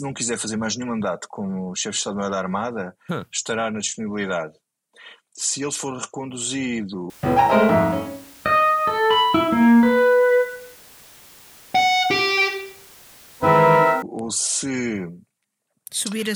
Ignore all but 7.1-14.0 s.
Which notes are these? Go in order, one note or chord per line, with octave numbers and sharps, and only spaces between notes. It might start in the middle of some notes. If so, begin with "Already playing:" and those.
C#2 B2 E3 B3
G5 G#5 A#5
G#3 A3 A#4 C5 D#5 E5
F2 G#2 D#4 E5
C#4
D#5
A4
B5
E4
A#3
B4
F#5
G4
D#3 E3 G#3 C4 A#4 B4 E5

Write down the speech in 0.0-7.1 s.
não quiser fazer mais nenhum mandato como chefe de Estado-Maior da Armada, hum. estará na disponibilidade. Se ele for reconduzido